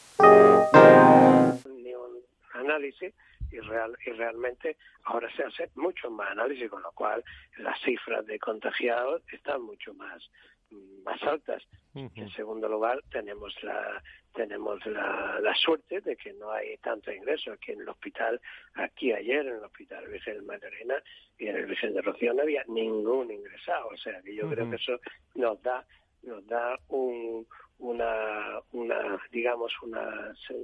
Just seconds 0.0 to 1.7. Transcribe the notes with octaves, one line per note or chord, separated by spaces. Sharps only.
F#2 A#2 G4 G#4 D#5
B2 D#3 F3 G#3 C4 G4 A#4 C5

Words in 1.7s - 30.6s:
ni un análisis y, real, y realmente ahora se hace mucho más análisis, con lo cual las cifras de contagiados están mucho más más altas. En segundo lugar, tenemos la tenemos la, la, suerte de que no hay tanto ingreso aquí en el hospital. Aquí ayer en el hospital Virgen de Magdalena y en el Virgen de Rocío no había ningún ingresado. O sea que yo creo que eso nos da nos da un, una, una digamos una